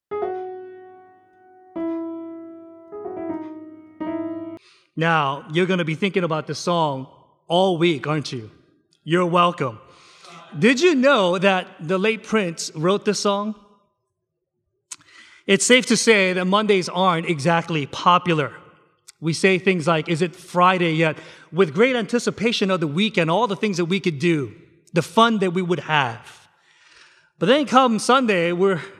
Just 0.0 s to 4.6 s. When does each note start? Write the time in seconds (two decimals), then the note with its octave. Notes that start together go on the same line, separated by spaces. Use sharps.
0.11 G#4
0.22 F#4
1.76 E4
2.92 G#4
3.05 F#4
3.16 E4
3.29 D#4
4.00 D#4
4.06 E4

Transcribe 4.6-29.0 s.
Now, you're going to be thinking about the song all week, aren't you? You're welcome. Did you know that the late Prince wrote this song? It's safe to say that Mondays aren't exactly popular. We say things like, Is it Friday yet? with great anticipation of the weekend, all the things that we could do, the fun that we would have. But then come Sunday, we're